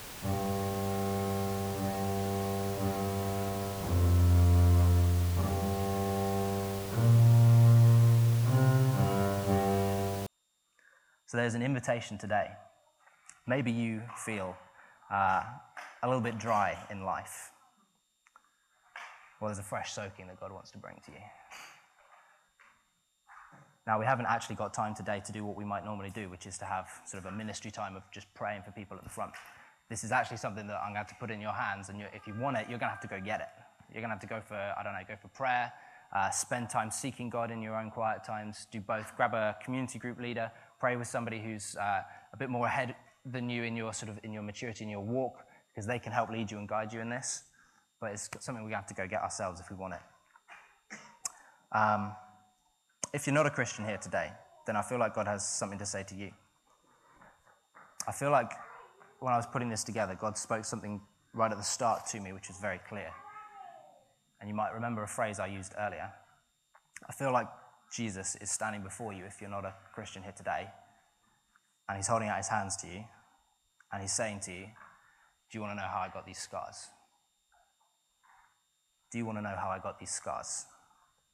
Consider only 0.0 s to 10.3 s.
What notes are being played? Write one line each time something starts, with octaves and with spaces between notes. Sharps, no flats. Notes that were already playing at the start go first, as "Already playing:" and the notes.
G2
G2
G2
F2
G2
A#2
C3
G2
G2